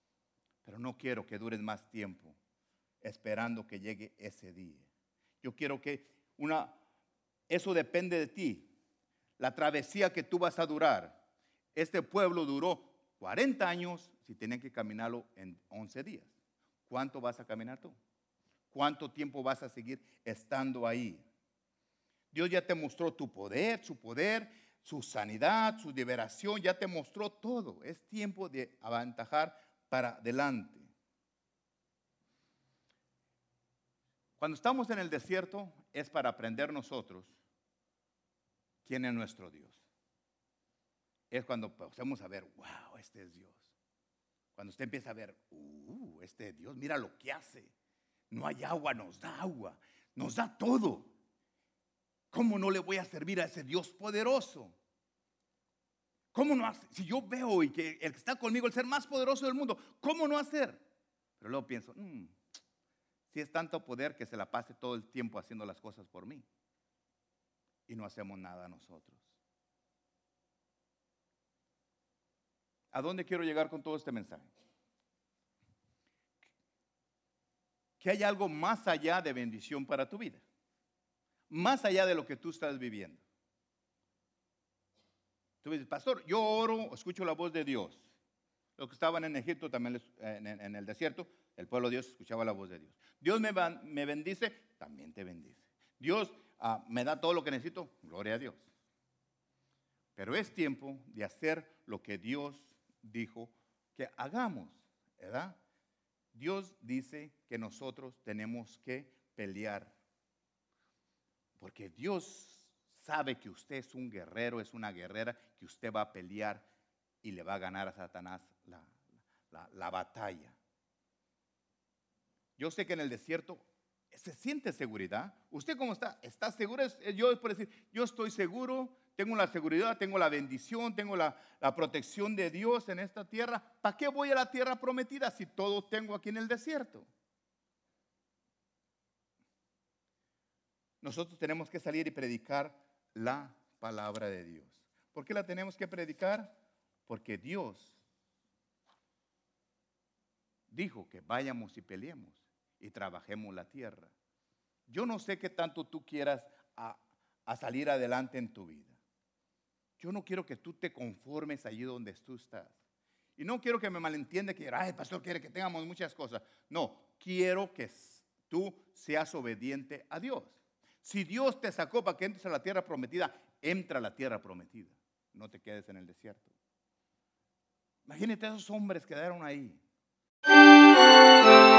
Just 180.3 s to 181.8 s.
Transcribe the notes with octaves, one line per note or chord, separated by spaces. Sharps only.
D4 G4 G6
C4 F#4 A4 F#6
A3 C4 G4 E6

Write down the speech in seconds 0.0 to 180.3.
Pero no quiero que dures más tiempo esperando que llegue ese día. Yo quiero que una, eso depende de ti. La travesía que tú vas a durar. Este pueblo duró 40 años si tenían que caminarlo en 11 días. ¿Cuánto vas a caminar tú? ¿Cuánto tiempo vas a seguir estando ahí? Dios ya te mostró tu poder, su poder, su sanidad, su liberación, ya te mostró todo. Es tiempo de aventajar para adelante. Cuando estamos en el desierto es para aprender nosotros quién es nuestro Dios. Es cuando podemos a ver, wow, este es Dios. Cuando usted empieza a ver, uh, este Dios, mira lo que hace. No hay agua, nos da agua, nos da todo. ¿Cómo no le voy a servir a ese Dios poderoso? ¿Cómo no hacer? Si yo veo y que el que está conmigo, el ser más poderoso del mundo, ¿cómo no hacer? Pero luego pienso, mm, si es tanto poder que se la pase todo el tiempo haciendo las cosas por mí y no hacemos nada nosotros. ¿A dónde quiero llegar con todo este mensaje? Que hay algo más allá de bendición para tu vida más allá de lo que tú estás viviendo. Tú dices, pastor, yo oro, escucho la voz de Dios. Los que estaban en Egipto, también en, el desierto, el pueblo de Dios escuchaba la voz de Dios. Dios me, me bendice, también te bendice. Dios ah, me da todo lo que necesito, gloria a Dios. Pero es tiempo de hacer lo que Dios dijo que hagamos, ¿verdad? Dios dice que nosotros tenemos que pelear porque Dios sabe que usted es un guerrero, es una guerrera, que usted va a pelear y le va a ganar a Satanás la, batalla. Yo sé que en el desierto se siente seguridad. ¿Usted cómo está? ¿Está seguro? Yo por decir, yo estoy seguro, tengo la seguridad, tengo la bendición, tengo la, la protección de Dios en esta tierra. ¿Para qué voy a la tierra prometida si todo tengo aquí en el desierto? Nosotros tenemos que salir y predicar la palabra de Dios. ¿Por qué la tenemos que predicar? Porque Dios dijo que vayamos y peleemos y trabajemos la tierra. Yo no sé qué tanto tú quieras a, salir adelante en tu vida. Yo no quiero que tú te conformes allí donde tú estás. Y no quiero que me malentienda que, ay, el pastor quiere que tengamos muchas cosas. No, quiero que tú seas obediente a Dios. Si Dios te sacó para que entres a la tierra prometida, entra a la tierra prometida. No te quedes en el desierto. Imagínate a esos hombres que quedaron ahí